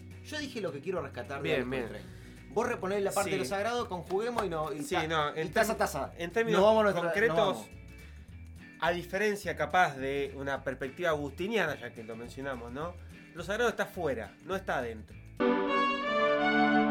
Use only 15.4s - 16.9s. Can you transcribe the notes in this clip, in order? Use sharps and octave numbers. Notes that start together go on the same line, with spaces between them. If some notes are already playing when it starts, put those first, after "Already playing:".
Already playing: G3 B3 D4
C#5
D3 A3 D4 D5
F#5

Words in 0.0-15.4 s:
Yo dije lo que quiero rescatar de Bien, bien. Vos reponés la parte Sí. de lo sagrado, conjuguemos y no. Y Sí, ta- no, y en taza term- taza. en términos nuestra- concretos, vamos. A diferencia capaz de una perspectiva agustiniana, ya que lo mencionamos, ¿no? Lo sagrado está fuera, no está adentro.